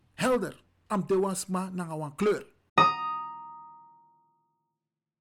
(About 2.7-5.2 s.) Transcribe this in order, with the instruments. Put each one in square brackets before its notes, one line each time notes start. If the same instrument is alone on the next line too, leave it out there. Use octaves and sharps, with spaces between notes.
[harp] A#5 D#6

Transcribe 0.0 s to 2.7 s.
Helder, am de wan sma naar kleur.